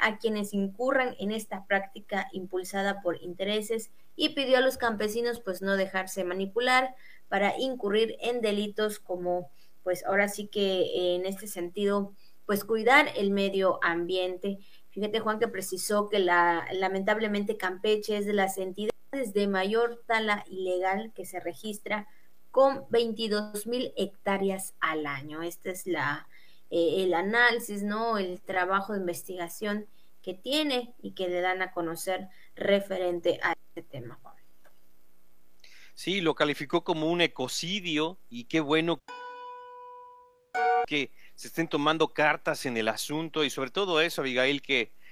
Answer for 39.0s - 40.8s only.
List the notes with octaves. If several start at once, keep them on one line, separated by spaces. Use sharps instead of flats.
B4
A#3 A#4 F#5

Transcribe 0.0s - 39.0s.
a quienes incurran en esta práctica impulsada por intereses y pidió a los campesinos pues no dejarse manipular para incurrir en delitos como pues ahora sí que en este sentido pues cuidar el medio ambiente. Fíjate Juan que precisó que la lamentablemente Campeche es de las entidades de mayor tala ilegal que se registra con 22 mil hectáreas al año. Este es la, eh, el análisis, ¿no? El trabajo de investigación que tiene y que le dan a conocer referente a este tema, Sí, lo calificó como un ecocidio y qué bueno